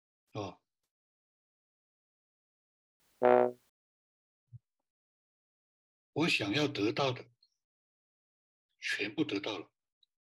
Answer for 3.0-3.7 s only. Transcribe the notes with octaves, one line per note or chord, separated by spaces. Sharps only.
B2